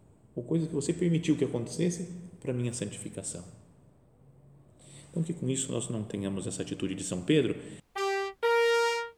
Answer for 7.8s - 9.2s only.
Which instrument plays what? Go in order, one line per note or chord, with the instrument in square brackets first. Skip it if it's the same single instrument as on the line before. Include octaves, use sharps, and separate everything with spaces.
[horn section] G4
A#4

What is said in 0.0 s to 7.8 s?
ou coisa que você permitiu que acontecesse para minha santificação. Então, que com isso nós não tenhamos essa atitude de São Pedro